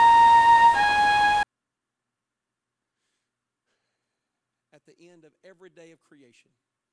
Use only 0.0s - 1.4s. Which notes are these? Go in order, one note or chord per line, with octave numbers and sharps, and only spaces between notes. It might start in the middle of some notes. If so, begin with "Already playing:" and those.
Already playing: A#5
G#5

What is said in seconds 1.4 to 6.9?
At the end of every day of creation,